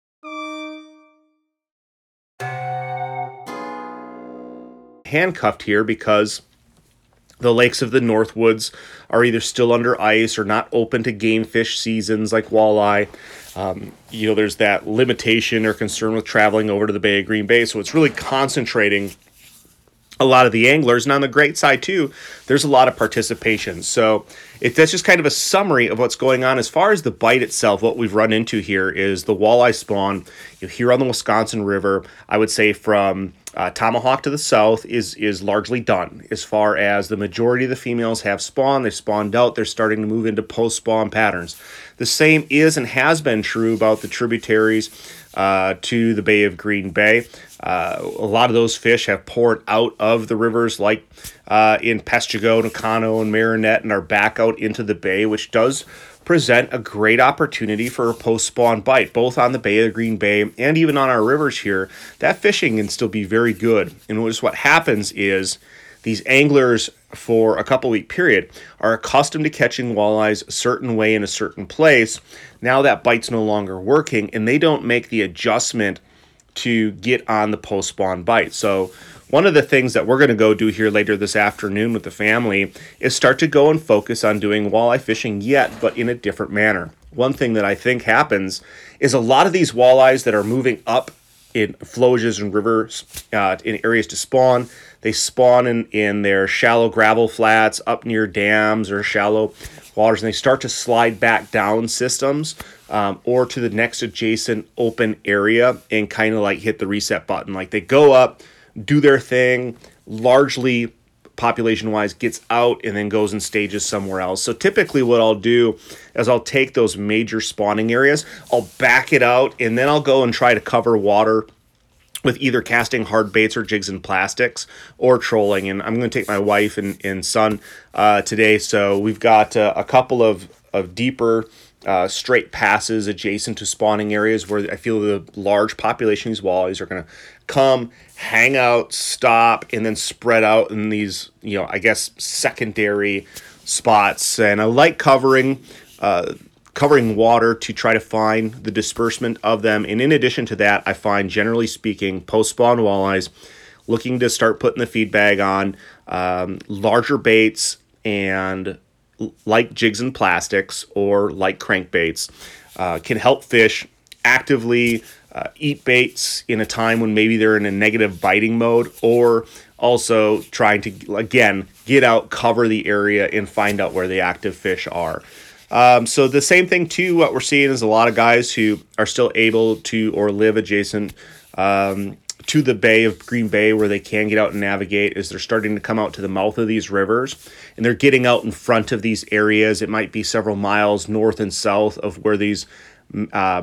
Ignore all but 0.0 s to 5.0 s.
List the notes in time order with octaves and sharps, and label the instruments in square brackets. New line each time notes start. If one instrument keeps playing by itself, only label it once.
[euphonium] D#4 [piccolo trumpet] D6
[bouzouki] C3 [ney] F#5
[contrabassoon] B1 [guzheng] B3 F4 G#4